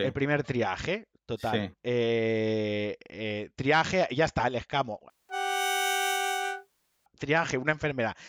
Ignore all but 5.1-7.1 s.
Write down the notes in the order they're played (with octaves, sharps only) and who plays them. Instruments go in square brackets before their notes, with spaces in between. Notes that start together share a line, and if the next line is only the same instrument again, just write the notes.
[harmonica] G4 F#5